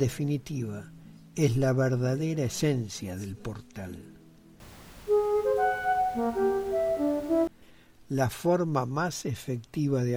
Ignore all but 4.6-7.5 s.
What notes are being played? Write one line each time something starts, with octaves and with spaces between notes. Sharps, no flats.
G#4
C5
F#5
A#3
G4
E5
D4
E4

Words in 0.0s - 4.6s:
definitiva es la verdadera esencia del portal.